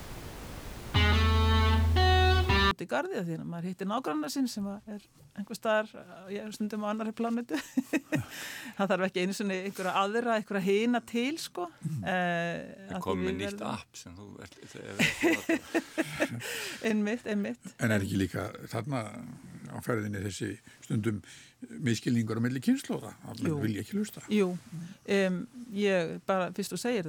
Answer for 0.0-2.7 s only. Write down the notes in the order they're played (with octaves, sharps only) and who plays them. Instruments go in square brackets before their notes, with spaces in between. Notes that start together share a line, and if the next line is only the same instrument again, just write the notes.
[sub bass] E2 [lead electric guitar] G#3
[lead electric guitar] A3
F#4
[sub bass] D2 [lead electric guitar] G3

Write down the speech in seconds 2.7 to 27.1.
út í gardi því að maður hittir nágrannar sinn sem að er einhver staðar, eh, ég er stundum á annari planetu það þarf ekki einu svona einhverja aðra, einhverja hina til sko. Það uh, kom með nýtt app sem þú ert, einmitt, einmitt. En er ekki líka þarna á ferðinni þessi stundum miskilningur á milli kynnslóða, að mann vilja ekki lusta. Jú, um, ég bara fyrst þú segir